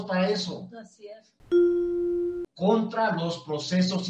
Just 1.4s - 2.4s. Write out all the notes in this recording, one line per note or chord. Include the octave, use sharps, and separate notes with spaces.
F4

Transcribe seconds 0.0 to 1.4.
para eso Así es.